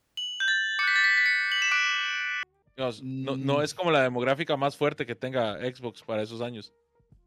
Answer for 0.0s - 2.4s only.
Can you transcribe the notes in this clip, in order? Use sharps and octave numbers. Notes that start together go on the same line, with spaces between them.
F#7
G6
A6
D6 F#6 B6 C#7
A6
B6
B6
C#7
F#7
E7
D6 F#6 D7